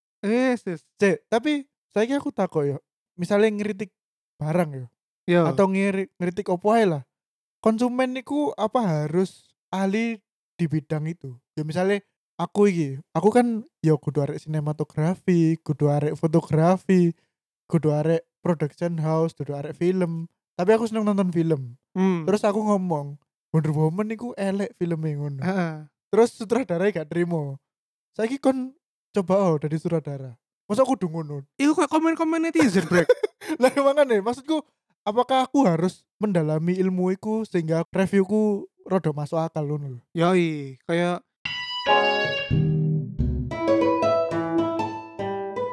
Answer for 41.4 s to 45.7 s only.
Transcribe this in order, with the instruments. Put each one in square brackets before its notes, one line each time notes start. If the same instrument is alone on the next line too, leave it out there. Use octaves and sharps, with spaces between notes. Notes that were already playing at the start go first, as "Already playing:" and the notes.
[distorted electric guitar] B5
[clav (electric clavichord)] B2 G#3 C#4 [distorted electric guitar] C#5
[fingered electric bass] B2 D#3 G3
C#2 B2
[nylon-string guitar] E4
C#5
B4
E5
E3
E4
A5
G3
B4